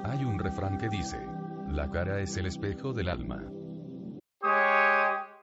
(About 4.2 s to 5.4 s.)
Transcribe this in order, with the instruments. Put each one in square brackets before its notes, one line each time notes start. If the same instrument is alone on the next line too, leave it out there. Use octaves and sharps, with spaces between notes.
[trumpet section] G#3 G4 C#5 D#6